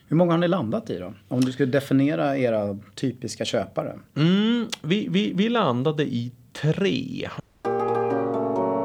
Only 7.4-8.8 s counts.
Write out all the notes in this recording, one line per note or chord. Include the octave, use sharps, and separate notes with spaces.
A#2 G4
G#4
A#2
G4
C#3 F#4
A3
F#3